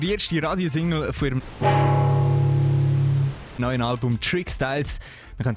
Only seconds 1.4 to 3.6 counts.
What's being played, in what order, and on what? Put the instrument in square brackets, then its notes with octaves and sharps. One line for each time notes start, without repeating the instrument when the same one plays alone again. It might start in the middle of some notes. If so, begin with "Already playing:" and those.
[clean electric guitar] C#2 G#2 G4 D5 D#5 G#5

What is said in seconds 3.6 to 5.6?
neuen Album Trick Styles. Wir können